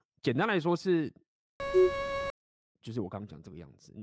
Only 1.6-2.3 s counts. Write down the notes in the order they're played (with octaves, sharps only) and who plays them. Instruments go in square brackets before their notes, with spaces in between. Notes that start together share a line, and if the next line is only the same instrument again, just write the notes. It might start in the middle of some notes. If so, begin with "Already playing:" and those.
Already playing: [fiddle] C#5
[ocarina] F#4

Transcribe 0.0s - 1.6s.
简单来说是，